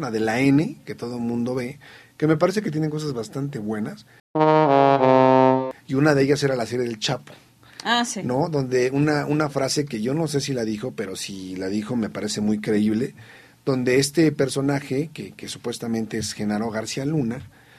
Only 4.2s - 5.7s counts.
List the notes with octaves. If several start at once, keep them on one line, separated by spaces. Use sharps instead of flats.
D#3
C#3
C3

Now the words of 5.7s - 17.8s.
y una de ellas era la serie del Chapo, Ah, sí. ¿no? Donde una, una frase que yo no sé si la dijo, pero si la dijo me parece muy creíble, donde este personaje, que, que supuestamente es Genaro García Luna,